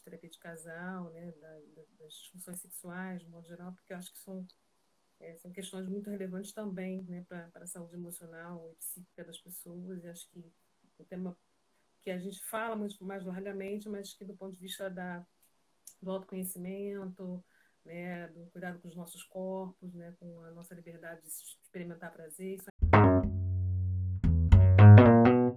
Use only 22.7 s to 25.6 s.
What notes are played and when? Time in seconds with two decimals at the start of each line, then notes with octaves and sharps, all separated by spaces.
22.82 E2
22.93 G#2
23.03 F#2
23.23 F#2
24.24 E2
24.52 F#2
24.78 G#2
24.97 B2
25.05 A#2
25.25 B2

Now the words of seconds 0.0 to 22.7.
terapia de casal, né, da, da, das disfunções sexuais, de modo geral, porque eu acho que são é, são questões muito relevantes também né, para a saúde emocional e psíquica das pessoas. E acho que o tema que a gente fala muito mais largamente, mas que do ponto de vista da, do autoconhecimento, né, do cuidado com os nossos corpos, né, com a nossa liberdade de experimentar prazer, isso